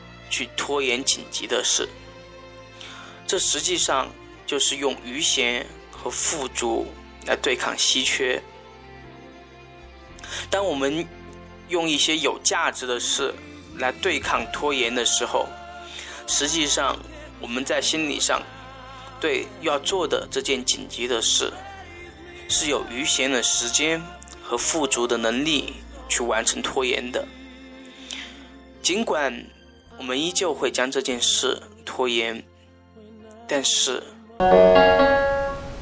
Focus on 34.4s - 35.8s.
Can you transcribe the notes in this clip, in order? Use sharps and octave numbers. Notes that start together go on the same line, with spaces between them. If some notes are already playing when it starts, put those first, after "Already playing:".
Already playing: F#3
F#2
C#4 F5
C#4